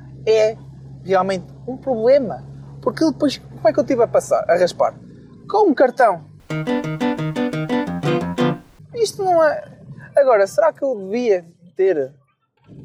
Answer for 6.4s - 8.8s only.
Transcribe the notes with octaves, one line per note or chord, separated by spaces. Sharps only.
D#3
B3 D4
D#3
B3 D4
D#3
B3 D4
D#3
B3 D4
F2
D3 F3 B3 F4
F2
D3 F3 B3 F4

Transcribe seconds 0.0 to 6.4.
é realmente um problema. Porque depois, como é que eu tive a passar, a raspar? Com um cartão.